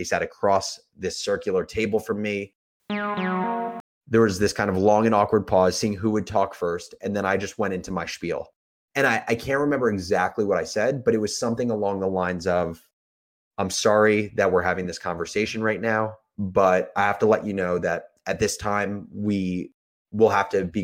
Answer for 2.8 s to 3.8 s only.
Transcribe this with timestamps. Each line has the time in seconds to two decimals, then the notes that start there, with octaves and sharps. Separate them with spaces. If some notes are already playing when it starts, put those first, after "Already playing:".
2.90 G#3
3.17 F#3
3.44 A#3